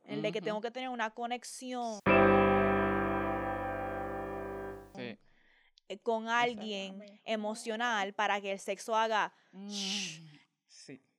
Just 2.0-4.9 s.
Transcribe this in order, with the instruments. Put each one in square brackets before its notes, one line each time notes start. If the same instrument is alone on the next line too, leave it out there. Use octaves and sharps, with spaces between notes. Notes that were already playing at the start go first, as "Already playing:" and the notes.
[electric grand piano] G1 G3 E4 C5 D7 E7